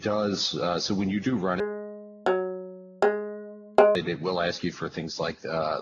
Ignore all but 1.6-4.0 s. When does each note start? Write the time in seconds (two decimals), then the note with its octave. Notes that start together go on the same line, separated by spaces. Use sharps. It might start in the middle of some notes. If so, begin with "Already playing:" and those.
Already playing: G#3
2.26 F#3
3.02 G#3
3.78 G#3